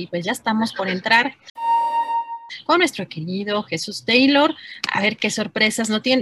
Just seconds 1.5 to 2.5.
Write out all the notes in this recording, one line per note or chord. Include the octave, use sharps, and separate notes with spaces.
A#5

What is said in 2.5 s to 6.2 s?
con nuestro querido Jesús Taylor, a ver qué sorpresas nos tiene.